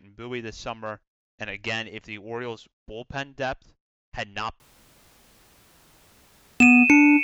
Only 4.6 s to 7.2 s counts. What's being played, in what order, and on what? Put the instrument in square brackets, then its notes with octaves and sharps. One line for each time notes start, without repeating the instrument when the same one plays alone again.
[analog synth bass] B3 [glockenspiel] D#7 E7
[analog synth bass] D4 [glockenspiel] C#7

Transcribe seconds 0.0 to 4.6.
in Bowie this summer. And again, if the Orioles' bullpen depth had not